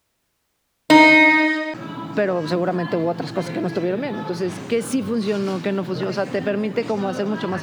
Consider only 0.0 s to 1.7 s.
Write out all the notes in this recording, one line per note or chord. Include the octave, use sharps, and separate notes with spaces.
D#4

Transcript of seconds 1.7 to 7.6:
pero seguramente hubo otras cosas que no estuvieron bien. Entonces, qué sí funcionó, qué no funcionó, o sea, te permite como hacer mucho más